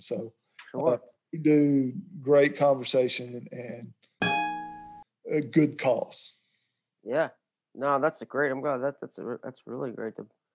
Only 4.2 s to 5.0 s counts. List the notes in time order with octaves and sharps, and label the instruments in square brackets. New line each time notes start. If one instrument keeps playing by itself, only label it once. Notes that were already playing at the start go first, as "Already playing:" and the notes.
[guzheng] G#5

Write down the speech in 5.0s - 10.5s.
a good cause. Yeah, no, that's a great. I'm glad that that's a, that's really great to